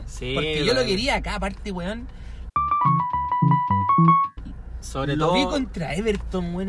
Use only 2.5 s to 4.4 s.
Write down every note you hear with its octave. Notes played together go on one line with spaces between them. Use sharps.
C#2 D6
D6
B5
C#3 E3 C#6
B5
C#2 B5
B5
C#3 E3
B5
G2 B5
C#6
E3
C#6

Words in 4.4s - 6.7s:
Sobre lo todo. vi contra Everton, weón.